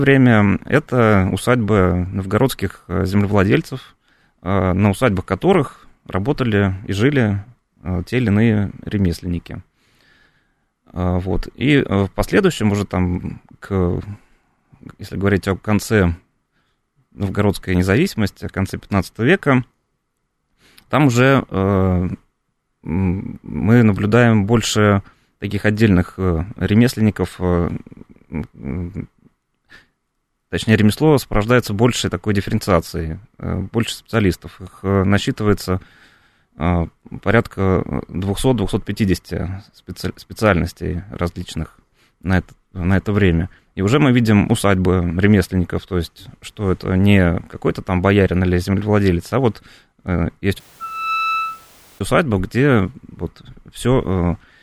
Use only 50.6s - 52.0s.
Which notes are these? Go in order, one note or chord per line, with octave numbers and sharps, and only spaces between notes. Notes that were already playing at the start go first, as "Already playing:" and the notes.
E6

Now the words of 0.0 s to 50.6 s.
время это усадьбы новгородских землевладельцев, на усадьбах которых работали и жили те или иные ремесленники. Вот. И в последующем уже там к если говорить о конце новгородской независимости, о конце 15 века, там уже э, мы наблюдаем больше таких отдельных э, ремесленников, э, точнее, ремесло сопровождается больше такой дифференциацией, э, больше специалистов. Их насчитывается порядка 200-250 специ- специальностей различных на это, на это время– и уже мы видим усадьбы ремесленников, то есть, что это не какой-то там боярин или землевладелец, а вот э, есть